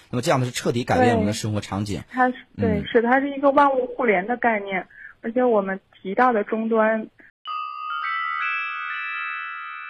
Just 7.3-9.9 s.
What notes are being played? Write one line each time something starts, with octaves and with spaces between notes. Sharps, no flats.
D6 D#6 F#7
F6
E6 G6 B6 C#7
E6 F#6 G#6 D7 E7
A6 F#7
F6